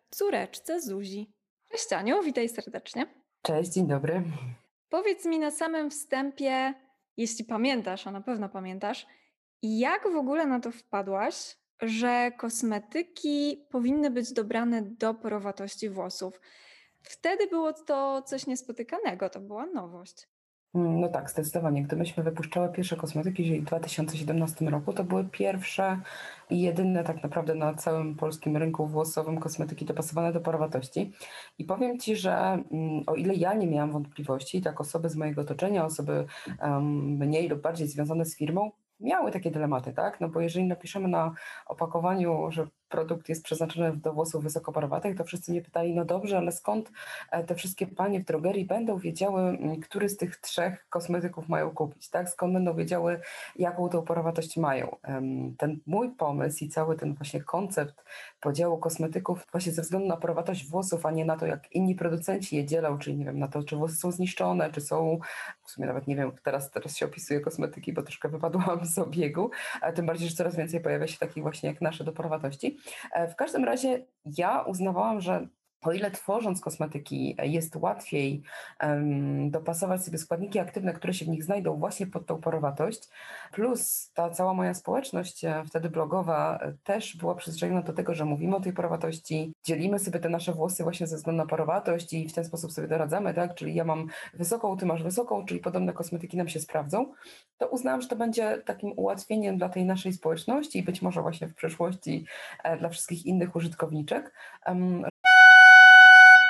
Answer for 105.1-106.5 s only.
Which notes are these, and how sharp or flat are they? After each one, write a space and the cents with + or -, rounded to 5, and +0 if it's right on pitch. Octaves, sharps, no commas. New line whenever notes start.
F#5 +15